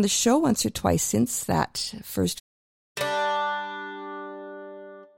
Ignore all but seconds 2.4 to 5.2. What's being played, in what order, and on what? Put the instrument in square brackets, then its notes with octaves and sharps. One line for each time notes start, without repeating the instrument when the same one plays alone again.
[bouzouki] G3 D4